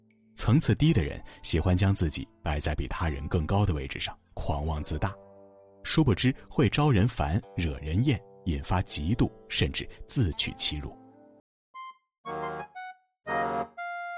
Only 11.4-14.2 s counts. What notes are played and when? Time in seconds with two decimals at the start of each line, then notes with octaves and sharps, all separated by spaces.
11.75 C6
12.25 D#2 D#3 F#3 A#3 C#6
12.42 C6
12.59 G#5
12.75 F#5
13.27 D#2 C#3 F#3 A#3 D#5
13.78 F5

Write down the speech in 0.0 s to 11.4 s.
层次低的人喜欢将自己摆在比他人更高的位置上，狂妄自大。”殊不知会招人烦、惹人厌，引发嫉妒，甚至自取其辱。